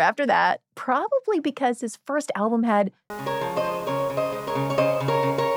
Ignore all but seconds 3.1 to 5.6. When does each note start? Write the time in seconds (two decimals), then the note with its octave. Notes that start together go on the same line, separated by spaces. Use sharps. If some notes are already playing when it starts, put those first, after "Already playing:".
Already playing: G#3
3.19 C#3
3.26 A#4 C#5
3.41 F3
3.56 C5 D#5
3.64 G#3
3.87 C#3 A#4 C#5
4.10 C#3
4.17 C5 D#5
4.32 G#3
4.47 A#4 C#5
4.55 C#3
4.70 C#5
4.78 C#3 C5 D#5
5.00 C#3
5.08 A#4 C#5
5.23 C#3
5.38 A#4 C#5